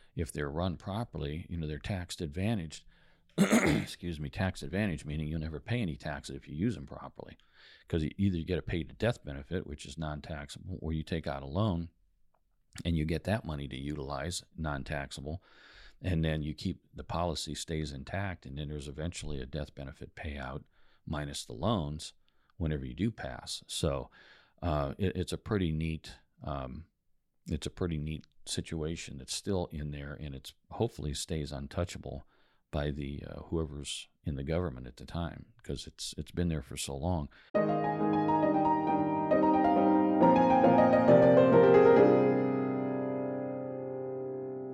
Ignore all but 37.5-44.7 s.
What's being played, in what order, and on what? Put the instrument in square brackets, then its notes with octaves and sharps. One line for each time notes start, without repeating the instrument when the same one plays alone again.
[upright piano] D#3 G#3 D#4 D#5
F5
G#5
D#3 G#3 D#4
G#5
A#5
D#3 G3 D4 D#5
G5
A#5
D#3 G3 D4 G5
G3 C4 D#4 D#5
A#5
G5
F5
G3 C4 D#4
A#2 F3 C4 A#5
G#5
G5
A#2 F3 C4 F5
D#5
D#5
C3 F3 A#3 D5
D5
C5
C3 F3 A#3 A#4
G4
G#4
A#4
C3 G3 D4 F4 G#4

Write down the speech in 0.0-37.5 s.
if they're run properly, you know, they're tax advantaged. Excuse me, tax advantage meaning you'll never pay any taxes if you use them properly, because either you get a paid to death benefit, which is non-taxable, or you take out a loan and you get that money to utilize non-taxable and then you keep the policy stays intact and then there's eventually a death benefit payout minus the loans whenever you do pass. So uh, it, it's a pretty neat um, it's a pretty neat situation that's still in there and it's hopefully stays untouchable by the uh, whoever's in the government at the time because it's it's been there for so long.